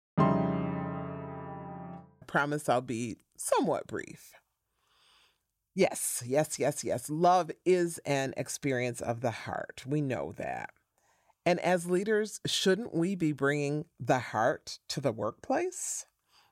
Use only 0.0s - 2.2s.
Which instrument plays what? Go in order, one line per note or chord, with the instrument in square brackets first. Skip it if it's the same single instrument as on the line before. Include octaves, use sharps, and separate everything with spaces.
[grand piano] F2 C#3 G3 D#4 E4 C6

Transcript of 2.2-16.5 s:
promise I'll be somewhat brief. Yes, yes, yes, yes. Love is an experience of the heart. We know that. And as leaders, shouldn't we be bringing the heart to the workplace?